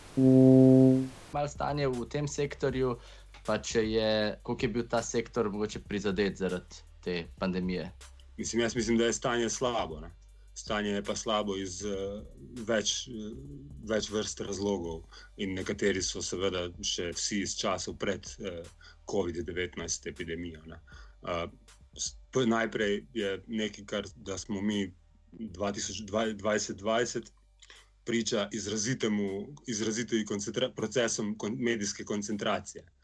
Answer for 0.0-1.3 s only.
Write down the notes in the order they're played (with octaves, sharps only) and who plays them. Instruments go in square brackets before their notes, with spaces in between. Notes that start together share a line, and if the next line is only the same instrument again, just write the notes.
[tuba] C3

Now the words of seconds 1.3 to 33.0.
malo stanje v tem sektorju, pa če je, koliko je bil ta sektor mogoče prizadet zaradi te pandemije. Mislim, jaz mislim, da je stanje slabo. Ne? Stanje je pa slabo iz uh, več, uh, več vrst razlogov, in nekateri so, seveda, še vsi iz časov pred uh, COVID-19 epidemijo. Uh, najprej je nekaj, kar smo mi 2020 priča izrazitemu, izrazitemu koncentra procesom kon medijske koncentracije.